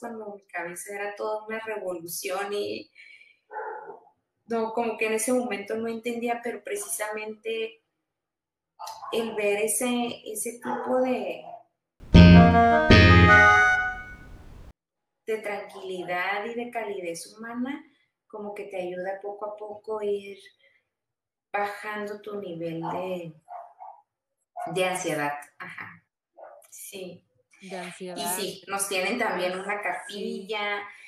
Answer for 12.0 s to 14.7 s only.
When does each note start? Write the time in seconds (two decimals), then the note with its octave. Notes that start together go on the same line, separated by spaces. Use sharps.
12.14 F2 G#2 D#4
12.34 A#3
12.53 A#3
12.71 D#4
12.90 F2 G#2 D#5
13.09 G#4
13.29 F#5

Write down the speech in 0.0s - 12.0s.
cuando mi cabeza era toda una revolución y no, como que en ese momento no entendía, pero precisamente el ver ese, ese tipo de,